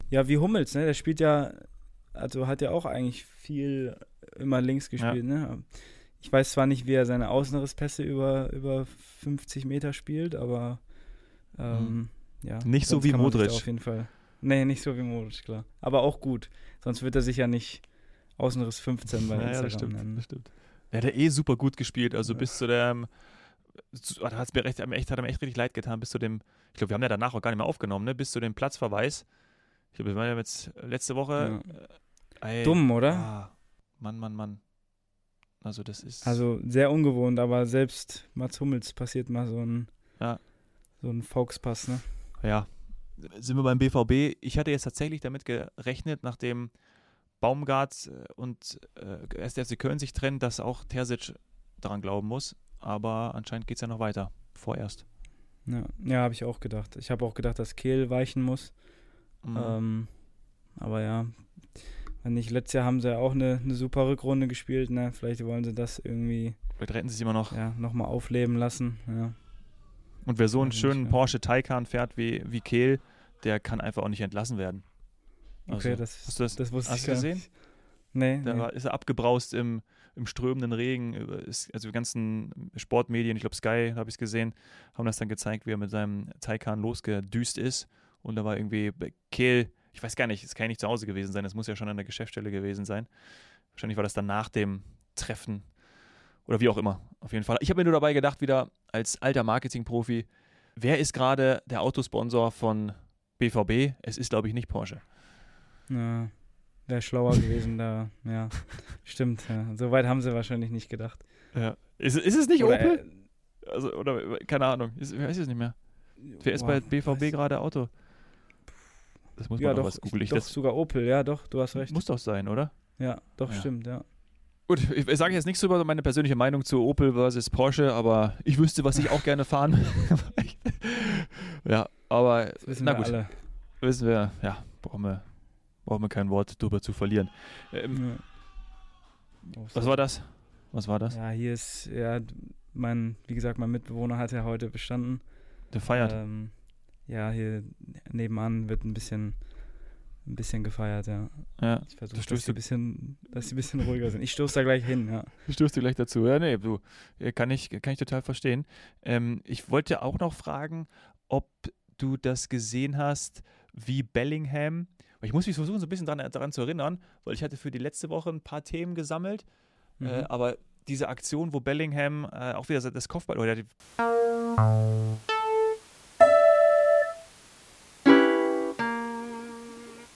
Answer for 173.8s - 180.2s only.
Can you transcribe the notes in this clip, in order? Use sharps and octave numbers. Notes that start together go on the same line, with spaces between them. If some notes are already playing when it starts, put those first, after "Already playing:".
A#3
A2
A4
D5 E5
C#4 E4 G4 B4
A#3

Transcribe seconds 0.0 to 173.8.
Ja, wie Hummels, ne? Der spielt ja, also hat ja auch eigentlich viel immer links gespielt, ne? Ich weiß zwar nicht, wie er seine Außenrisspässe über, über 50 Meter spielt, aber ähm, hm. ja. Nicht so wie Modric. Auf jeden Fall. Nee, nicht so wie Modric, klar. Aber auch gut. Sonst wird er sich ja nicht Außenriss 15 bei ja, Instagram ja, das stimmt, nennen. Das stimmt. Er hat ja eh super gut gespielt. Also ja. bis zu dem, da hat es mir echt, echt, hat mir echt richtig leid getan, bis zu dem, ich glaube, wir haben ja danach auch gar nicht mehr aufgenommen, ne? bis zu dem Platzverweis. Ich glaube, wir waren ja jetzt letzte Woche. Ja. Äh, Dumm, oder? Ah, Mann, Mann, Mann. Also das ist. Also sehr ungewohnt, aber selbst Mats Hummels passiert mal so ein, ja. so ein Volkspass, ne? Ja, sind wir beim BVB. Ich hatte jetzt tatsächlich damit gerechnet, nachdem Baumgart äh, und äh, SFC Köln sich trennen, dass auch Terzic daran glauben muss. Aber anscheinend geht es ja noch weiter, vorerst. Ja, ja habe ich auch gedacht. Ich habe auch gedacht, dass Kehl weichen muss. Mhm. Ähm, aber ja, Wenn nicht, letztes Jahr haben sie ja auch eine, eine super Rückrunde gespielt, ne? Vielleicht wollen sie das irgendwie. Vielleicht retten sie sich immer noch. Ja, nochmal aufleben lassen, ja. Und wer so einen schönen Porsche Taycan fährt wie, wie Kehl, der kann einfach auch nicht entlassen werden. Also, okay, das, hast du das, das wusste hast ich du gesehen? Nicht. Nee. Da nee. war, ist er abgebraust im, im strömenden Regen. Also die ganzen Sportmedien, ich glaube Sky habe ich es gesehen, haben das dann gezeigt, wie er mit seinem Taycan losgedüst ist. Und da war irgendwie Kehl, ich weiß gar nicht, es kann ja nicht zu Hause gewesen sein, es muss ja schon an der Geschäftsstelle gewesen sein. Wahrscheinlich war das dann nach dem Treffen oder wie auch immer. Auf jeden Fall. Ich habe mir nur dabei gedacht, wieder als alter Marketingprofi, wer ist gerade der Autosponsor von BVB? Es ist, glaube ich, nicht Porsche. Ja, wäre schlauer gewesen da. Ja, stimmt. Ja. So weit haben sie wahrscheinlich nicht gedacht. Ja. Ist, ist es nicht Oder, Opel? Also, oder, keine Ahnung. Ist, wer ist es nicht mehr? Wer ist boah, bei BVB weiß- gerade Auto? Das muss man Ja, doch was google ich. doch Das sogar Opel, ja, doch, du hast recht. muss doch sein, oder? Ja, doch, Ja. stimmt, ja. Gut, ich, ich sage jetzt nichts über meine persönliche Meinung zu Opel versus Porsche, aber ich wüsste, was ich auch gerne fahren. ja, aber Das wissen na wir gut, alle. wissen wir, ja, brauchen wir, brauchen wir kein Wort drüber zu verlieren. Ähm, Ja. Oh, was war das? Was war das? Ja, hier ist, ja, mein, wie gesagt, mein Mitbewohner hat ja heute bestanden. Der feiert. Ähm, ja, hier nebenan wird ein bisschen, ein bisschen gefeiert, ja. ja. Ich versuche, Das dass stößt sie ein bisschen, dass sie ein bisschen ruhiger sind. Ich stoße da gleich hin, ja. Du gleich dazu? Ja, nee, du, äh, kann ich, kann ich total verstehen. Ähm, ich wollte auch noch fragen, ob du das gesehen hast, wie Bellingham, ich muss mich versuchen, so ein bisschen daran, daran zu erinnern, weil ich hatte für die letzte Woche ein paar Themen gesammelt, Mhm. äh, aber diese Aktion, wo Bellingham äh, auch wieder das Kopfball, oder der